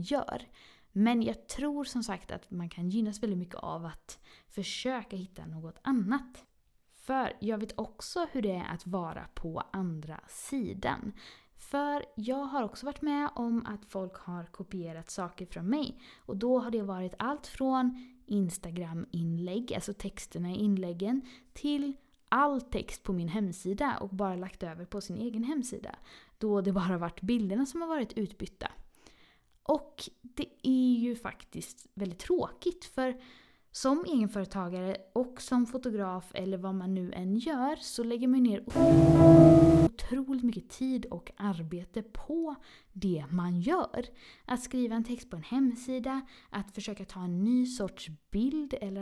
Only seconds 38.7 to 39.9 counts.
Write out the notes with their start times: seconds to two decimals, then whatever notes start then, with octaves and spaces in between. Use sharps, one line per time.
38.75 C#3 E4
38.90 D#2
39.05 E3
39.15 E4
39.20 D#2
39.35 C#3 D#4
39.50 D#2
39.66 E3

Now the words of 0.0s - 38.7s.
gör. Men jag tror som sagt att man kan gynnas väldigt mycket av att försöka hitta något annat. För jag vet också hur det är att vara på andra sidan. För jag har också varit med om att folk har kopierat saker från mig. Och då har det varit allt från Instagram-inlägg, alltså texterna i inläggen, till all text på min hemsida och bara lagt över på sin egen hemsida. Då det bara varit bilderna som har varit utbytta. Och det är ju faktiskt väldigt tråkigt för som egenföretagare och som fotograf eller vad man nu än gör så lägger man ner